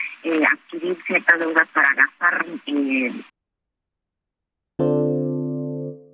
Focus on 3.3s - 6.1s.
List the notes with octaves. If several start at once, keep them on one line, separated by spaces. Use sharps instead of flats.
D3 C4 F4 A4 C5 D5